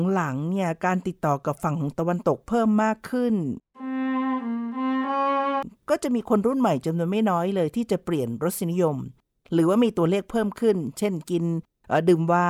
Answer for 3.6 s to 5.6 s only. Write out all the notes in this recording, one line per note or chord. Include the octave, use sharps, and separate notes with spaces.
C4
A#3
C4
C#4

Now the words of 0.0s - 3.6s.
หลังๆเนี่ยการติดต่อกับฝั่งของตะวันตกเพิ่มมากขึ้น